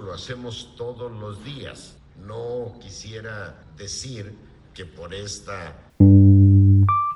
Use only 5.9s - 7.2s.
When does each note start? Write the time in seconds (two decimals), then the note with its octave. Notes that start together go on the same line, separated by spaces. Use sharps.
6.00 G2
6.89 D6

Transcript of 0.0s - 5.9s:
lo hacemos todos los días. No quisiera decir que por esta